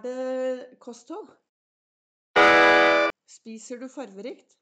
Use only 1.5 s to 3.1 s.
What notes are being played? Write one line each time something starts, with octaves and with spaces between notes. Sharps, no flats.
G#3 B3 E4 D5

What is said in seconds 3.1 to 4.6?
Spiser du farverikt?